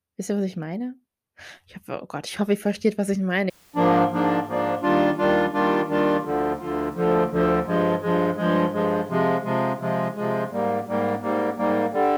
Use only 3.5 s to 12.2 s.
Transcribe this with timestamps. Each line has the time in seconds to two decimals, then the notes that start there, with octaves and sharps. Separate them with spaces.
3.76 G#2 F3 A#3 D4
4.12 G#2 F3 A#3 D4
4.46 G#2 F3 A#3 D4
4.83 D#2 D#3 G3 D4 F4
5.18 D#2 D#3 G3 D4 F4
5.53 D#2 D#3 G3 D4 F4
5.88 D#2 D#3 G3 D4 F4
6.24 D2 D3 F3
6.60 D2 D3 F3
6.95 D2 D3 F3
7.31 D2 D3 F3
7.66 G2 F3 G#3
8.02 G2 F3 G#3
8.37 G2 F3 G#3
8.72 G2 F3 G#3
9.09 C3 F3 G#3
9.44 C3 F3 G#3
9.79 C3 F3 G#3
10.15 C3 F3 G#3
10.51 G#2 G3 A#3
10.87 G#2 G3 A#3
11.21 G#2 G3 A#3
11.58 G#2 G3 A#3
11.93 D3 G3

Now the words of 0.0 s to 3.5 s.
Wisst ihr, was ich meine? Ich hoffe, oh Gott, ich hoffe, ihr versteht, was ich meine.